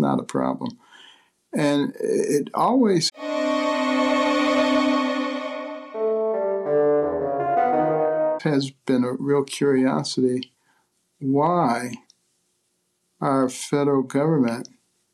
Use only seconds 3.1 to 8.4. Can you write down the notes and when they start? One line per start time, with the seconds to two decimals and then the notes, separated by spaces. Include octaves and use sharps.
3.20 C4 D4 D#5 C#6
5.94 A3
6.33 G3
6.66 D3
7.02 E2
7.20 C#3
7.40 F4
7.57 B3
7.73 D#3
7.99 D#4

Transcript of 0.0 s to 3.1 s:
not a problem. And it always